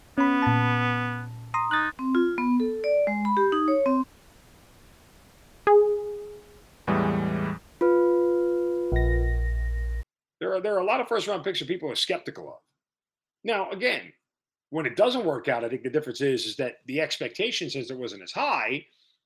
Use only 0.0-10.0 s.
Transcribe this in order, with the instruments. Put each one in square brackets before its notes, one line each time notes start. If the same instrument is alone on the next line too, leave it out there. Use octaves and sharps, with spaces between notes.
[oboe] B3 [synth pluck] C#4 B5
[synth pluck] A#2 A5
A#5 C6 D#6
[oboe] D#4 [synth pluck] F#6 A6
[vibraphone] C4
F4
B3
A4
D5
G#3
B5
G4
D#4
C#5
C4
[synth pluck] G#4
[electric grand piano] E2 A2 E3 G3 G#3 D#6
[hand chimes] F4 B4
[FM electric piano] A#1 A#6